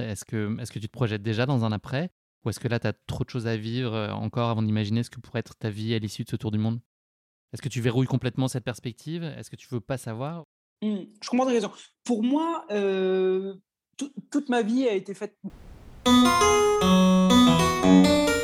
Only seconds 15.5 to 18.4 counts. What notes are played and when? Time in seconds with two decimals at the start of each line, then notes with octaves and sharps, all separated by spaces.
16.06 B3
16.25 F4
16.41 G#4
16.81 F#3
17.30 B3
17.47 E3
17.59 F#4
17.83 F#2
18.04 D4
18.27 A#4